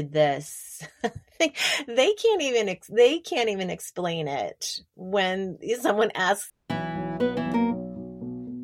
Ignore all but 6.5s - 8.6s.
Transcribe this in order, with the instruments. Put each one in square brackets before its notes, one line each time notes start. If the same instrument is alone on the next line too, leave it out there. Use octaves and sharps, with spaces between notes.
[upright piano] B1 [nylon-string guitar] E3 E4
[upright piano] B1
[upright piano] B2 [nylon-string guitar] B3 B4
[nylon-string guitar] E3 E4
[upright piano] B1
[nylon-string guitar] A#3 A#4
[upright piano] B1
B1
B2
B2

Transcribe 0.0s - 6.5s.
this they can't even they can't even explain it when someone asks